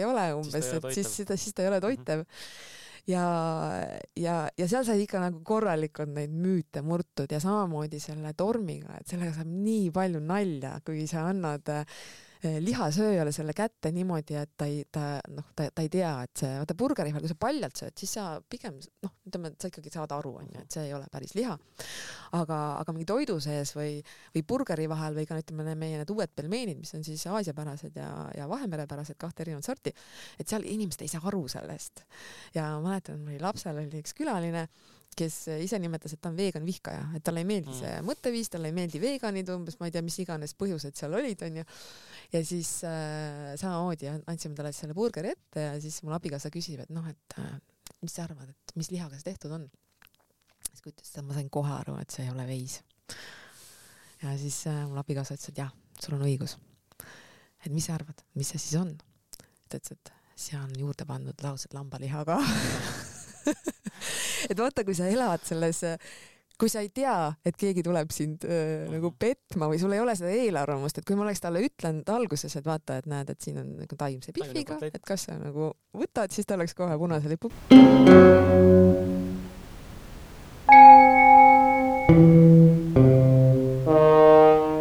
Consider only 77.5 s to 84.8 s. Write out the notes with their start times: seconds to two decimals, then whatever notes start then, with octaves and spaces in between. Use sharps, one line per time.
77.72 C#2 C4
78.07 F#2 F#3
80.69 C4 G#5 C#7
82.09 E3
82.96 C3
83.88 D#3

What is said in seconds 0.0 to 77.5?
ei ole umbes, et siis seda, siis ta ei ole toitev mm. -hmm ja, ja, ja seal sai ikka nagu korralikult neid müüte murtud ja samamoodi selle tormiga, et sellega saab nii palju nalja, kui sa annad äh, lihasööjale selle kätte niimoodi, et ta ei, ta noh, ta, ta ei tea, et see, vaata burgeri vahel, kui sa paljalt sööd, siis sa pigem noh, ütleme, et sa ikkagi saad aru, onju, et see ei ole päris liha. aga, aga mingi toidu sees või, või burgeri vahel või ka ütleme, meie need uued pelmeenid, mis on siis aasiapärased ja, ja Vahemerepärased, kahte erinevat sorti, et seal inimesed ei saa aru sellest. ja ma mäletan, mul oli lapsel oli üks külaline kes ise nimetas, et ta on vegan vihkaja, et talle ei meeldi see mm. mõtteviis, talle ei meeldi veganid umbes, ma ei tea, mis iganes põhjused seal olid, onju. ja siis äh, samamoodi andsime talle selle burgeri ette ja siis mul abikaasa küsib, et noh, et äh, mis sa arvad, et mis lihaga see tehtud on? siis kui ütles, et ma sain kohe aru, et see ei ole veis. ja siis äh, mul abikaasa ütles, et jah, sul on õigus. et mis sa arvad, mis see siis on? ta ütles, et siia on juurde pandud laused lambaliha ka et vaata, kui sa elad selles kui sa ei tea, et keegi tuleb sind äh, nagu petma või sul ei ole seda eelarvamust, et kui ma oleks talle ütlenud alguses, et vaata, et näed, et siin on nagu taimse pihviga, et kas sa nagu võtad, siis ta oleks kohe punase lipu